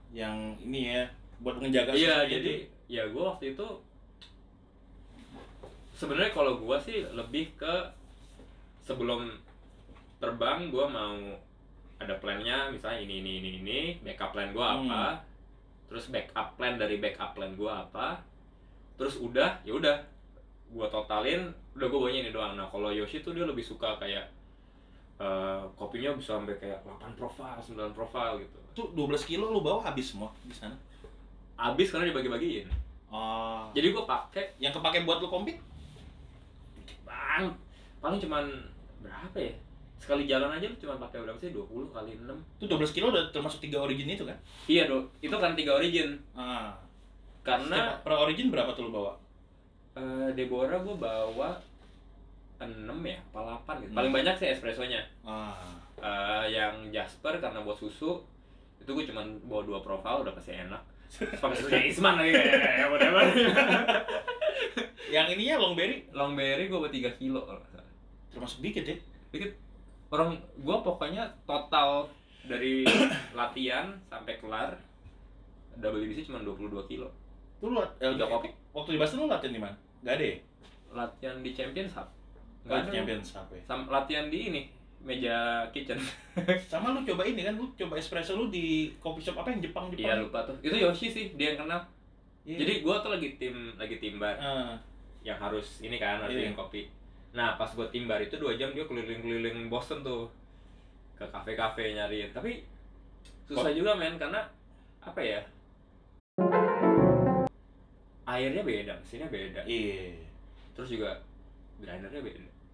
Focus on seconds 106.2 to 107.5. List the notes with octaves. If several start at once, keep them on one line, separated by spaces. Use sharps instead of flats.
F#3 G#3 F4
G#4 A4 B4 C5 F5
A#4
F#3 A#3 C#4 E4 A4
D2 B2 F3 F#3 C4
C4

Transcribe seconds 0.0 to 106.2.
Yang ini ya, buat menjaga Iya, jadi itu. ya gue waktu itu sebenarnya kalau gue sih lebih ke sebelum terbang gue mau ada plannya misalnya ini ini ini ini backup plan gue apa terus backup plan dari backup plan gue apa terus udah ya udah gue totalin udah gue bawanya ini doang. Nah kalau Yoshi tuh dia lebih suka kayak eh, kopinya bisa sampai kayak 8 profile 9 profile gitu Tuh 12 kilo lu bawa habis semua di sana. habis karena dibagi-bagiin Oh. jadi gue pakai yang kepake buat lu kompet? bang paling cuman berapa ya sekali jalan aja lu cuma pakai berapa sih 20 kali 6 Tuh 12 kilo udah termasuk tiga origin itu kan? iya do itu kan tiga origin Ah. karena Setiap per origin berapa tuh lu bawa? eh, Deborah gue bawa 6 ya apa 8 gitu Hmm. paling banyak sih espressonya Ah. Eh, yang Jasper karena buat susu itu gue cuman bawa dua profile udah pasti enak pakai susunya Isman lagi kayak whatever Yang ininya long berry Longberry gue bawa 3 kilo kalau nggak salah termasuk dikit ya. dikit orang gua pokoknya total dari latihan sampai kelar WBC cuma 22 kilo Tuh lu eh, Tiga kopi. Waktu di Boston lu latihan di mana? Gak ada ya? latihan di Champions Hub Gak Nggak ada. Champions apa ya? Latihan di ini meja kitchen. Sama lu coba ini kan, lu coba espresso lu di coffee shop apa yang Jepang Jepang? iya lupa tuh. Itu Yoshi sih dia yang kenal. Iya. jadi gua tuh lagi tim lagi timbar Ah, yang harus ini kan harus Iya. bikin kopi. Nah pas gua timbar itu dua jam dia keliling-keliling Boston tuh. Ke kafe-kafe nyariin. Tapi susah juga men karena apa ya?